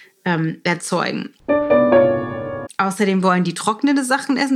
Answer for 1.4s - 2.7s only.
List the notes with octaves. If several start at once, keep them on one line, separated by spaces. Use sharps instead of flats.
D4 D5
B3 D5
F4 C#5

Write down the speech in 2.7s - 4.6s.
Außerdem wollen die trocknende Sachen essen.